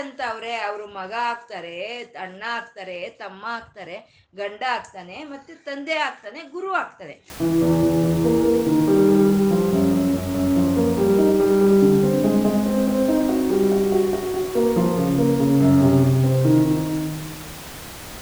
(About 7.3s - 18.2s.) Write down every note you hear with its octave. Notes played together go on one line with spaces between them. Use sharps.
E3
E2
E2
E3
A#3
A#3
D#3
G3
G3
G3
F3
F#2
F#2
F#2
F#2
F3
A#3
G3
D#4
G3
G3
D3
C4
G#3
G#3
C4
C4
D#4
F#4
G3
F#4
F#4
F#4
F#4
A#3
F3
C#3
A#3
C#3
F#2
C3
C3
C4
D#3
D#3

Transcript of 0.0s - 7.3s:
ಅವ್ರೆ ಅವರು ಮಗ ಆಗ್ತಾರೆ, ಅಣ್ಣ ಆಗ್ತಾರೆ, ತಮ್ಮ ಆಗ್ತಾರೆ, ಗಂಡ ಆಗ್ತಾನೆ, ಮತ್ತೆ ತಂದೆ ಆಗ್ತಾನೆ, ಗುರು ಆಗ್ತಾನೆ.